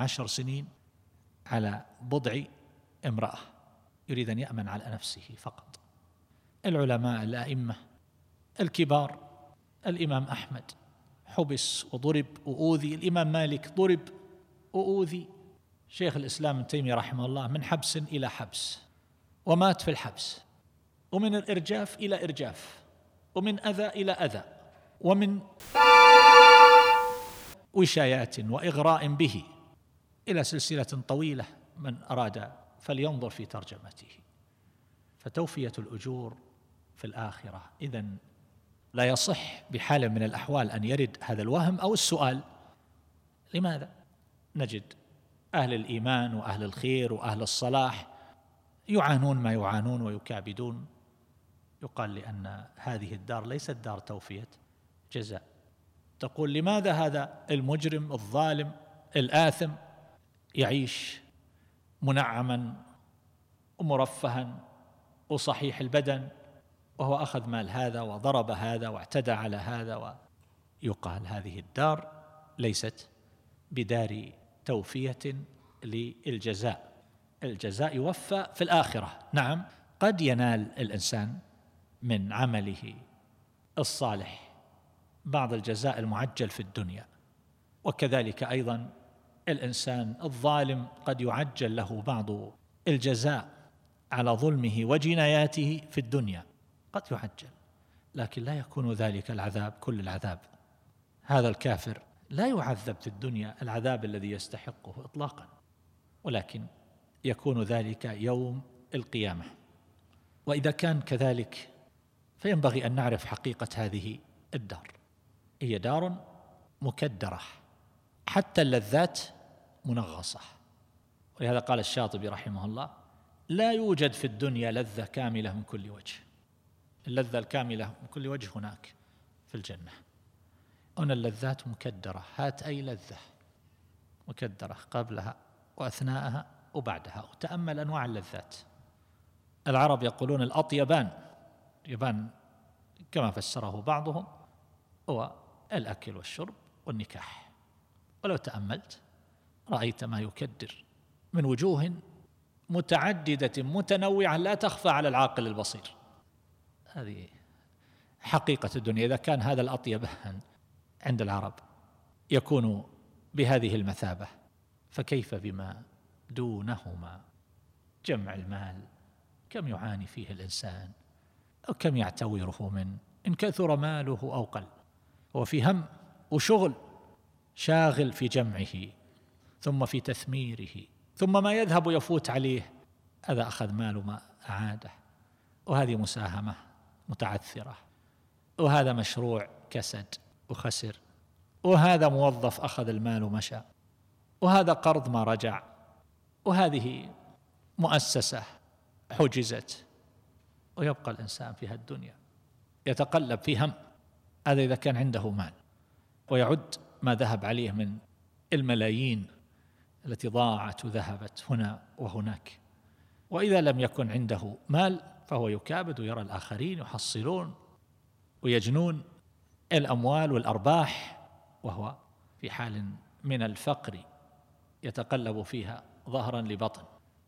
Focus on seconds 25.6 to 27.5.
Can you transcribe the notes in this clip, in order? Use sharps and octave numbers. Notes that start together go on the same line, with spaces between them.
B4 A5 D6 F6